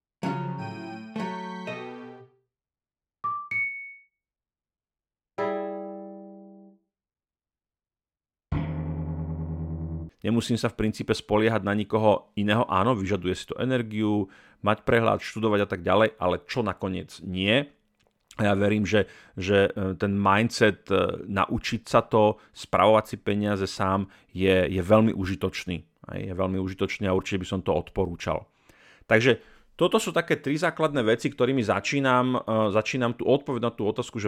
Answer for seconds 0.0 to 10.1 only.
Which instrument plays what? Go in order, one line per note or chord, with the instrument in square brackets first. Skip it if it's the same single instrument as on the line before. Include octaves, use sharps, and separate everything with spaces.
[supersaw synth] C#3 F3 [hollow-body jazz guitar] F#3 C#4 F4
[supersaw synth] A2 G5 D#7
[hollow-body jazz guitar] F#3 A3 [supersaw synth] C#6 G6 B6
[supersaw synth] B2 G4 [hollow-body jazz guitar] A4 D#5
[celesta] D6
C#7
[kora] G3 E4 G#4
[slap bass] E2 D#3 C#4 D4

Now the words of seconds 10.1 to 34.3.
Nemusím sa v princípe spoliehať na nikoho iného. Áno, vyžaduje si to energiu, mať prehľad, študovať a tak ďalej, ale čo nakoniec nie. Ja verím, že, že e, ten mindset e, naučiť sa to, spravovať si peniaze sám je, je veľmi užitočný. Je veľmi užitočný a určite by som to odporúčal. Takže toto sú také tri základné veci, ktorými začínam, uh, začínam tu odpovedať tú otázku, že